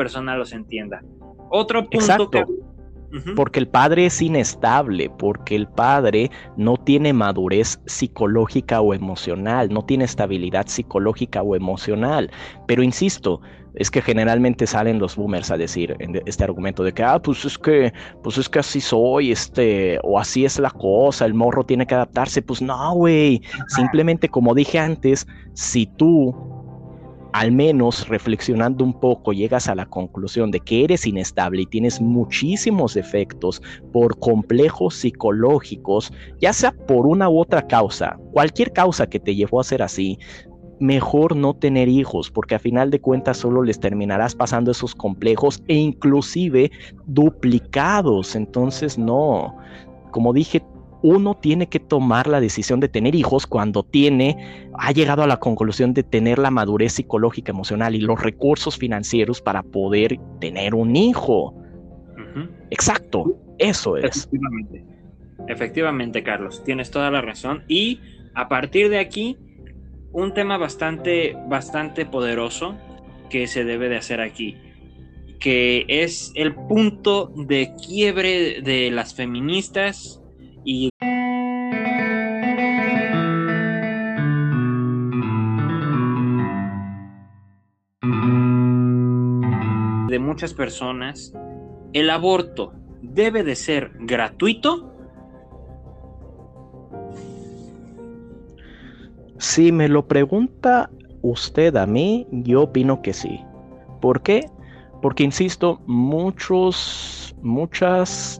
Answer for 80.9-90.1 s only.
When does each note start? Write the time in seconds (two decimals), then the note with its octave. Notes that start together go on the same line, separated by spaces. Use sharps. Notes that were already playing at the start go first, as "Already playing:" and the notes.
81.02 B3
81.72 A3
81.85 B3
81.99 A3
82.43 B3
82.58 B3
82.78 A3
82.87 B3
82.96 A3
83.13 E3
83.48 A3
83.83 A3
84.18 D3
84.52 B2
85.12 B2
85.22 A2
85.58 D3
85.69 E3
85.82 D3
85.93 B2
86.16 B2
86.39 G2
88.03 B2
88.13 A2
88.22 B2
89.43 A2
89.52 G2
89.61 A2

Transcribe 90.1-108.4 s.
de muchas personas. El aborto debe de ser gratuito. Si me lo pregunta usted a mí, yo opino que sí. ¿Por qué? Porque, insisto, muchos muchas